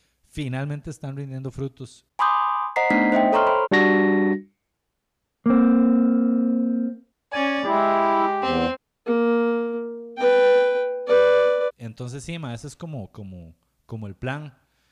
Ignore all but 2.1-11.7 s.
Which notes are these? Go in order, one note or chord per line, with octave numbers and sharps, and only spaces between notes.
G#5 B5 C6 D6 D#6 G6
C5 D#5 F#5 A#5 B6 C7
A3 B3 D4 D#4 B6
C5 D#5 E5 G5
A4 C#5 A#5 C6 C#6 F6
C5 B5
G3 D4 F#4 A#6
A#3 C4
C#4 D5 G#5
G#3 E4 G4
E2 C4
A#3
B4 G5
B4 D5